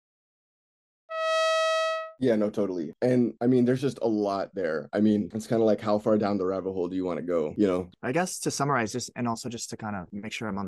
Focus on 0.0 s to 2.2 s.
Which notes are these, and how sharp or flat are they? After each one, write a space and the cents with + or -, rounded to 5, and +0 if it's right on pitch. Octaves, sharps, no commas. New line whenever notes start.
E5 -40